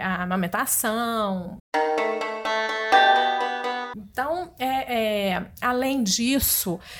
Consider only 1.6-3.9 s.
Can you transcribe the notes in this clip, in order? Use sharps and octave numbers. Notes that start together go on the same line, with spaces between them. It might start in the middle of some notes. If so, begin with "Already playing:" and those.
D#3
A3
A3
A3
A3
B2 G4
B3
B3
B3